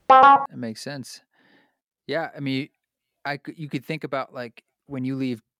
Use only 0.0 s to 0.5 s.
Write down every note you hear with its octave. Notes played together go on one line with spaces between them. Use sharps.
C4
C#4